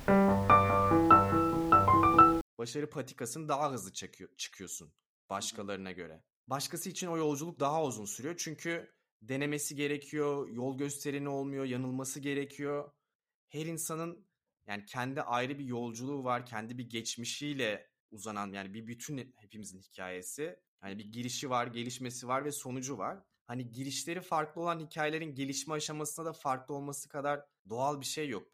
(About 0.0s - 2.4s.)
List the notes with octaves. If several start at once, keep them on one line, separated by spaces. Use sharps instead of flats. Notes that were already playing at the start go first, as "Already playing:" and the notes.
G3
G2
G2 D6
G2
E3
G2 E6
E3
E3
G2 E6
C6
E3
D6
E3 E6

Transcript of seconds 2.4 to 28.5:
başarı patikasını daha hızlı çekiyor, çıkıyorsun başkalarına göre. Başkası için o yolculuk daha uzun sürüyor çünkü denemesi gerekiyor, yol göstereni olmuyor, yanılması gerekiyor. Her insanın yani kendi ayrı bir yolculuğu var, kendi bir geçmişiyle uzanan yani bir bütün hepimizin hikayesi. Yani bir girişi var, gelişmesi var ve sonucu var. Hani girişleri farklı olan hikayelerin gelişme aşamasında da farklı olması kadar doğal bir şey yok